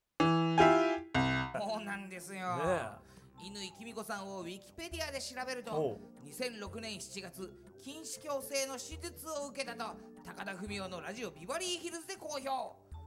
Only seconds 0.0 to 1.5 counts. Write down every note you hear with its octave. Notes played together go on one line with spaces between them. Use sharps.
E3
E4 F4 G4 G#5
C2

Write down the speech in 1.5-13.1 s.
そうなんですよ。ね乾きみこさんをウィキペディアで調べるおとう。2006年7月近視矯正の手術を受けたと高田文夫のラジオビバリーヒルズで公表